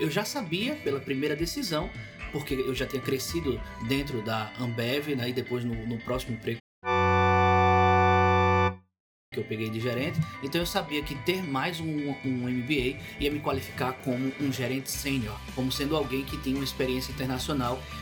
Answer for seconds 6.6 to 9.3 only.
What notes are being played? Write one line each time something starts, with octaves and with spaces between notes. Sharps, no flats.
F#2 F#4 B4 F#5 A5 D6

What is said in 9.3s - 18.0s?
que eu peguei de gerente, então eu sabia que ter mais um, um MBA ia me qualificar como um gerente sênior, como sendo alguém que tinha uma experiência internacional,